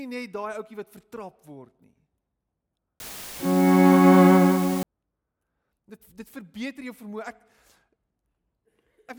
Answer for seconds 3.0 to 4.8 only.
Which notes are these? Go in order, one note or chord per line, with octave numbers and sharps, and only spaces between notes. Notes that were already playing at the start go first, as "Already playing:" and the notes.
F#3 C#4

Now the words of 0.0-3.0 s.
nie net daai ouetjie wat vertrap word nie.